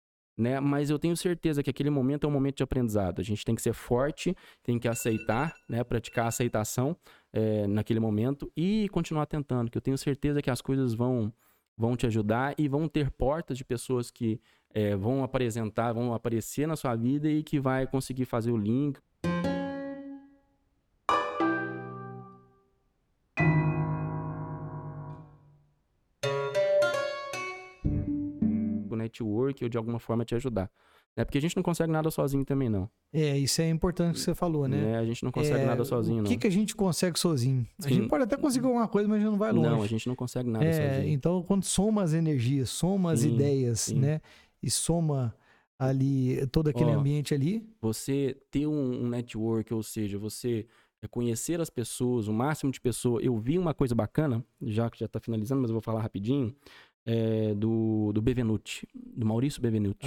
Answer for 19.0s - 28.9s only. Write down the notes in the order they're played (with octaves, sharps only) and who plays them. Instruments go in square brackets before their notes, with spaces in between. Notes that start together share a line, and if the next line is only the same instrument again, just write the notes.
[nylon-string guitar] F3
C#4
[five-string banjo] G#4 B4 D5 [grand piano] D6
[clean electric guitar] B1 G4 G5 [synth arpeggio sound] E4
[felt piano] G#1 D2 F4 B6 D#7
[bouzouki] C#3
G3
F4
C#5
F#4
[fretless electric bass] G1 D2 G#2 D3
D4
G2 A3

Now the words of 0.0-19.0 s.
né? Mas eu tenho certeza que aquele momento é um momento de aprendizado. A gente tem que ser forte, tem que aceitar, né? Praticar aceitação é, naquele momento e continuar tentando, que eu tenho certeza que as coisas vão vão te ajudar e vão ter portas de pessoas que é, vão apresentar, vão aparecer na sua vida e que vai conseguir fazer o link,